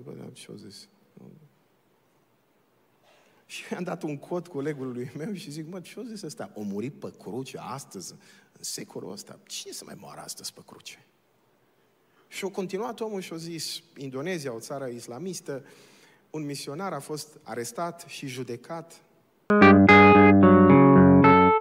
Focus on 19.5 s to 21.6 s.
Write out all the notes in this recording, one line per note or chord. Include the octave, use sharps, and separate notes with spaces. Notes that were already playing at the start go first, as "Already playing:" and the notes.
Already playing: G#3
G2 G4
G2 G#4
G2
F#3
C#3
F#2
F#2 A4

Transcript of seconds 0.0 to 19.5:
Bă, da, ce-o zis? Și am dat un cod colegului meu și zic, mă, ce-o zis ăsta? O murit pe cruce astăzi, în secolul ăsta. Cine să mai moară astăzi pe cruce? Și au continuat omul și a zis, Indonezia, o țară islamistă, un misionar a fost arestat și judecat